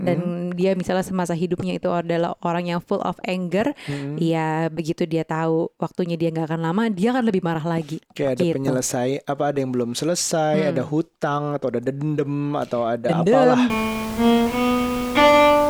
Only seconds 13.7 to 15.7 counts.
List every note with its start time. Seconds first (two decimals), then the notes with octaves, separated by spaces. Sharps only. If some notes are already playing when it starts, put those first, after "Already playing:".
Already playing: A3
14.17 A#3
14.50 B3
15.15 D4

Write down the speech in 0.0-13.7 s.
dan dia misalnya semasa hidupnya itu adalah orang yang full of anger, Mm-mm. ya begitu dia tahu waktunya dia nggak akan lama, dia akan lebih marah lagi. Kayak ada Gitu. penyelesai apa ada yang belum selesai, Hmm. ada hutang atau ada dendam atau ada Dendam, apalah.